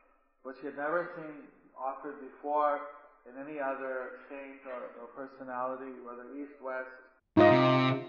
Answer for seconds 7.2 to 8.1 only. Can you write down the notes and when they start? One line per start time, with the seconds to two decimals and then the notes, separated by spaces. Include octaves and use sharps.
7.37 G#2 D#4 F4 D#5
7.50 C3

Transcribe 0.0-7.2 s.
which he had never seen offered before in any other saint or, or personality, whether east, west,